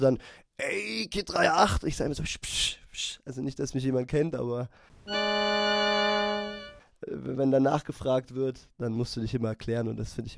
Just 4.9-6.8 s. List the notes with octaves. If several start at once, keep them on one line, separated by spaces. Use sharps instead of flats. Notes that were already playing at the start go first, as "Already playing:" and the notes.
G#3 D5 F#6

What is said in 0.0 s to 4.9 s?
dann, ey, Kid 38, ich sage immer so, psch, psch, psch. also nicht, dass mich jemand kennt, aber